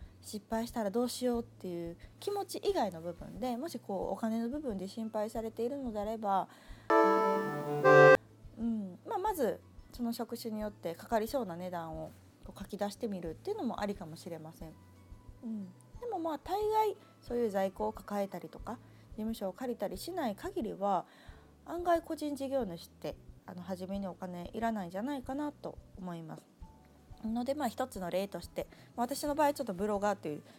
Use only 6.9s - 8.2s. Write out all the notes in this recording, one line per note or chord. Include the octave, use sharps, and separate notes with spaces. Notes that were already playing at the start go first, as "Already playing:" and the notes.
Already playing: E4 A4 D5
G3
G3
D3
D3
D3 G4 C5